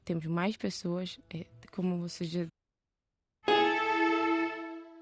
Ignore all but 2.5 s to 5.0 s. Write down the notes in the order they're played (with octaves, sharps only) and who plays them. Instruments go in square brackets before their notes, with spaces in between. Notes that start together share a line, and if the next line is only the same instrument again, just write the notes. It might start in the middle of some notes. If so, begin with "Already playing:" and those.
[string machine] E4 [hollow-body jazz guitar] G#4 [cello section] A4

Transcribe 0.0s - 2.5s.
temos mais pessoas, é, como vocês já Mas